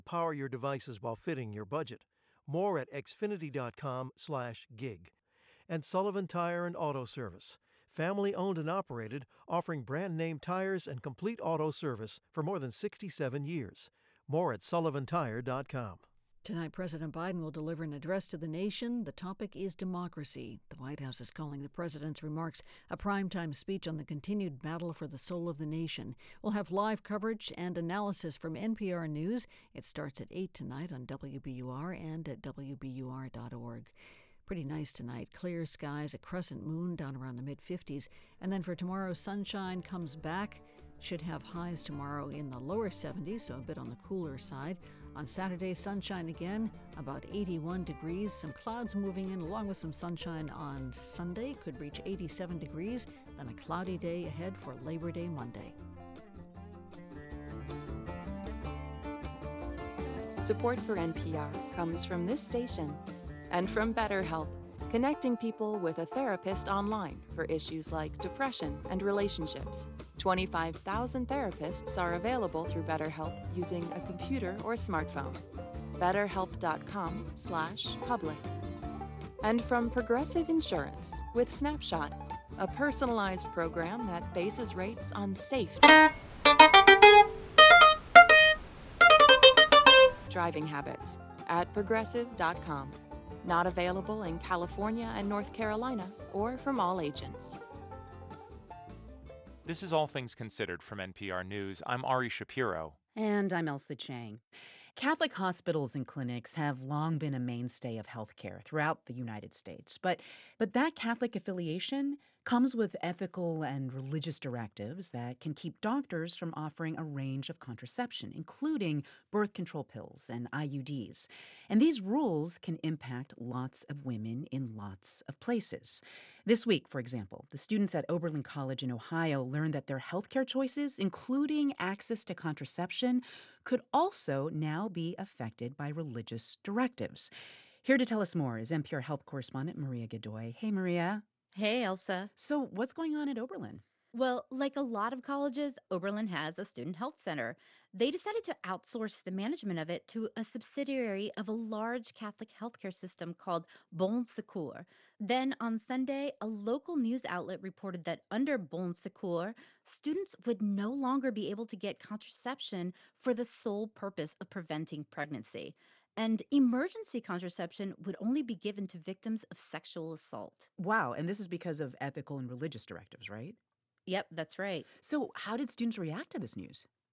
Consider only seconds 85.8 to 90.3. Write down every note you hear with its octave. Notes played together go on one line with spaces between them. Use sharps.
D4
D#4
D4
D#4
G4
G4
G#4
D#5
F5
D#5
F5
D#5
F5
D#5
D5
C5
C5
D#5
D5
C5